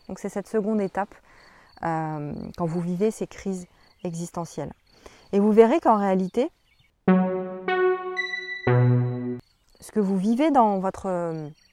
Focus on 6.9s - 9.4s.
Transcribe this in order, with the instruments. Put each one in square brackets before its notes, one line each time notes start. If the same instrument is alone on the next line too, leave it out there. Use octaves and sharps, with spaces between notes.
[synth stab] F#3
F#4
B6
B2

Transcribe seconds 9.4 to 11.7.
ce que vous vivez dans votre euh,